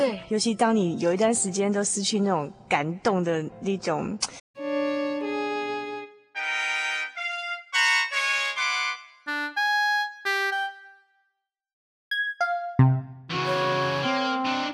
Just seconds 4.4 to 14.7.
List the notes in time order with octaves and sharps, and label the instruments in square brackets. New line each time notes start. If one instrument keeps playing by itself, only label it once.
[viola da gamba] D4 C#5
G#4
[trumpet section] B3 D#4 A#4 G5
F5
C5 F#5 A#5 B5 C#6
G#3 C#5
B3 E4 F#5 C6 D6
[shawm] D4
G#5
G4
G5
[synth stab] G#6
F5
C3
[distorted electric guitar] C#3 E3 [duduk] F#4
[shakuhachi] C#5
[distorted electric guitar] A#3 [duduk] C4
[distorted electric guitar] D4 D#4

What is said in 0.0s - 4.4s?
对，尤其当你有一段时间都失去那种感动的那种，